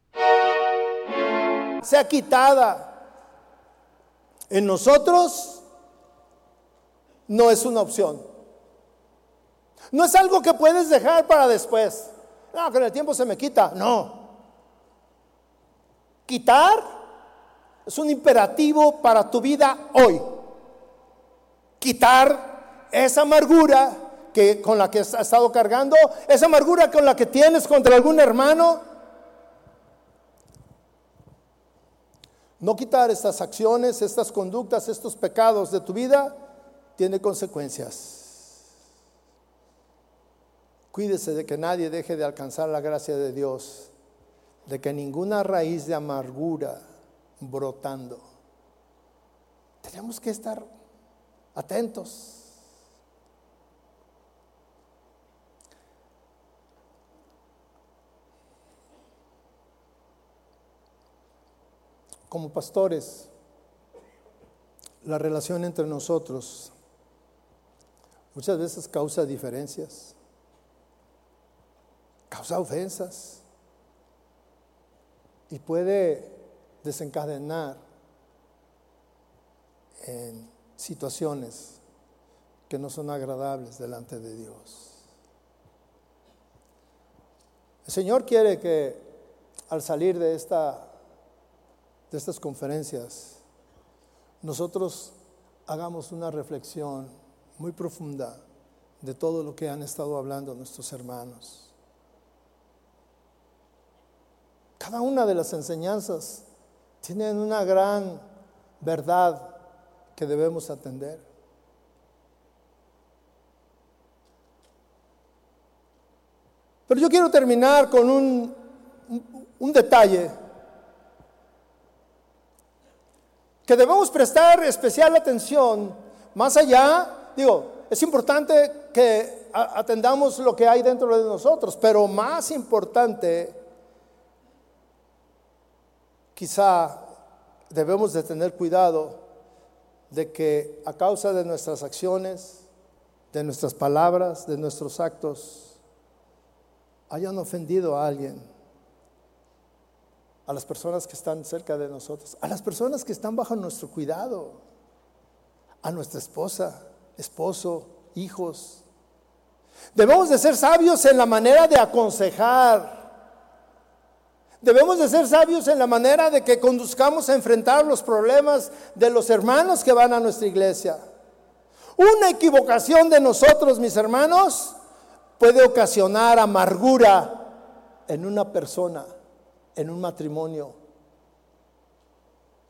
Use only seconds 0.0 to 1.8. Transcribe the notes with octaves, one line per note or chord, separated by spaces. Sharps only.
F#4 A#4 D#5 F#5
A3 C#4 F4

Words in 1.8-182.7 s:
sea quitada. En nosotros no es una opción. No es algo que puedes dejar para después. No, con el tiempo se me quita. No. Quitar es un imperativo para tu vida hoy. Quitar esa amargura con la que has estado cargando, esa amargura con la que tienes contra algún hermano. No quitar estas acciones, estas conductas, estos pecados de tu vida tiene consecuencias. Cuídese de que nadie deje de alcanzar la gracia de Dios, de que ninguna raíz de amargura brotando. Tenemos que estar atentos. como pastores, la relación entre nosotros muchas veces causa diferencias, causa ofensas y puede desencadenar en situaciones que no son agradables delante de Dios. El Señor quiere que al salir de esta de estas conferencias, nosotros hagamos una reflexión muy profunda de todo lo que han estado hablando nuestros hermanos. Cada una de las enseñanzas tienen una gran verdad que debemos atender. Pero yo quiero terminar con un, un, detalle que debemos prestar especial atención, más allá, digo, es importante que atendamos lo que hay dentro de nosotros, pero más importante, quizá debemos de tener cuidado de que a causa de nuestras acciones, de nuestras palabras, de nuestros actos, hayan ofendido a alguien a las personas que están cerca de nosotros, a las personas que están bajo nuestro cuidado, a nuestra esposa, esposo, hijos. Debemos de ser sabios en la manera de aconsejar. Debemos de ser sabios en la manera de que conduzcamos a enfrentar los problemas de los hermanos que van a nuestra iglesia. Una equivocación de nosotros, mis hermanos, puede ocasionar amargura en una persona en un matrimonio.